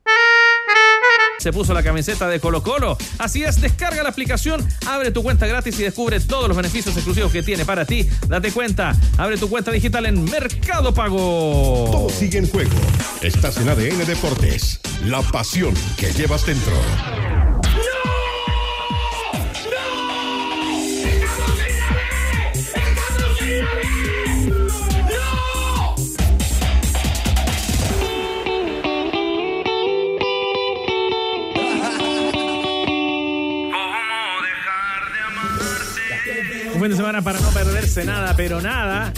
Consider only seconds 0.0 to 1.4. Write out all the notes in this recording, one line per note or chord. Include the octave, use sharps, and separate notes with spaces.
A4
A#4
G#4
A4
B4
A#4
A4